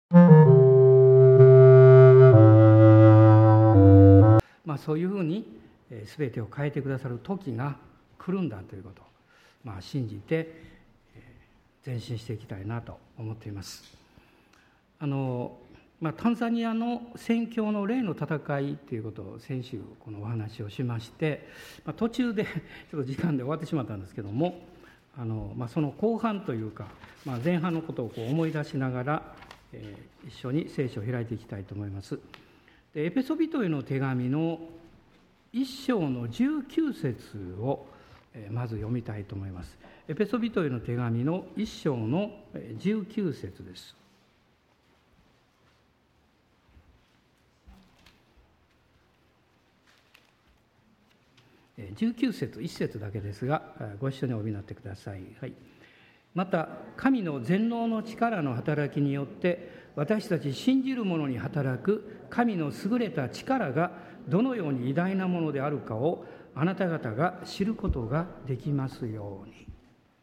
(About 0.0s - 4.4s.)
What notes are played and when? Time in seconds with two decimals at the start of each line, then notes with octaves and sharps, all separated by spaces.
0.14 F3
0.29 D#3
0.46 C3
1.39 C3
2.33 A2
3.74 G2
4.22 A2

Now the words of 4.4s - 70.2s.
まあ、そういうふうに全てを変えてくださる時が来るんだということ、まあ、信じて前進していきたいなと思っています。あのまあ、タンザニアの宣教の例の戦いということを先週このお話をしまして、まあ、途中でちょっと時間で終わってしまったんですけどもあの、まあ、その後半というか、まあ、前半のことをこう思い出しながら、えー、一緒に聖書を開いていきたいと思います。でエペソビトへの手紙の 一章の19節を まず読みたいと思います。エペソビトへの手紙の一章の19節です。19節1節だけですがご一緒にお見なってください、はい、また神の全能の力の働きによって私たち信じる者に働く神の優れた力がどのように偉大なものであるかをあなた方が知ることができますように、